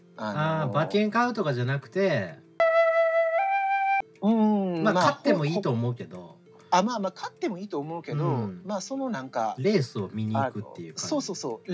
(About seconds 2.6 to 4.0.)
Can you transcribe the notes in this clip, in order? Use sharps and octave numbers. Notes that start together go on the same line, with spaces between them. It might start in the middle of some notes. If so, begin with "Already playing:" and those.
Already playing: E5
G5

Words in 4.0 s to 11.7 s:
うんまあ買ってもいいとほ思うけどあまあまあ勝ってもいいと思うけど、うん。まあそのなんかレースを見に行あくっていうそうそうそう。